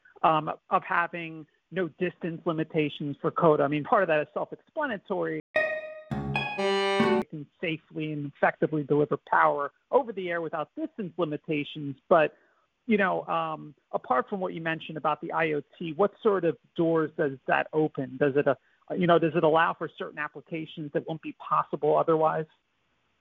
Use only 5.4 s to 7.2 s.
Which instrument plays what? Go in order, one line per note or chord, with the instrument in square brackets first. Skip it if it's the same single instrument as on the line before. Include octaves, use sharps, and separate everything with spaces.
[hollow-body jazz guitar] D#5
C#2
G#5
[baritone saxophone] G3
[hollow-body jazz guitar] A3 F#4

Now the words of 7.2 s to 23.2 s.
It can safely and effectively deliver power over the air without distance limitations. But you know, um, apart from what you mentioned about the IoT, what sort of doors does that open? Does it uh, You know, does it allow for certain applications that won't be possible otherwise?